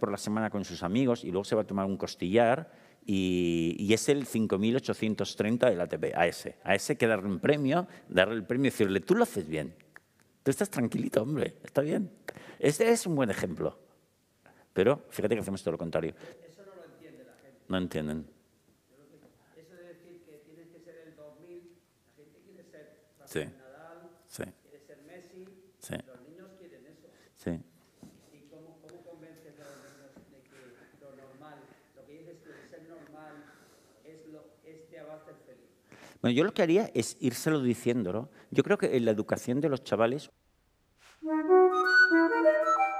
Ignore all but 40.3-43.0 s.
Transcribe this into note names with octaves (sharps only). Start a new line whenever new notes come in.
D#4
F#4
D#6
F#6
E4
A#4
D#5
E6
G5